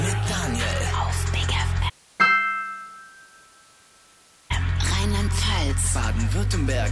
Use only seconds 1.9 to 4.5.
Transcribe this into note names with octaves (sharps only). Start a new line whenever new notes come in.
E6 G6 C7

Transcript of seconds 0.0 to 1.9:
Mit Daniel. Auf.